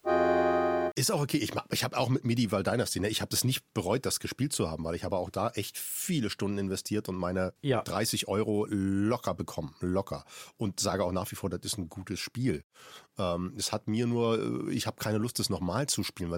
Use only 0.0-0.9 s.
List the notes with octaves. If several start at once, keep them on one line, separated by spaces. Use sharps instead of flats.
F2 F4 F#4 G#4 D#5 G5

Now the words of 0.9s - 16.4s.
Ist auch okay. Ich, ich habe auch mit Medieval Dynasty, ne, ich habe das nicht bereut, das gespielt zu haben, weil ich habe auch da echt viele Stunden investiert und meine ja. 30 Euro locker bekommen. Locker. Und sage auch nach wie vor, das ist ein gutes Spiel. Ähm, es hat mir nur, äh, ich habe keine Lust, das nochmal zu spielen, weil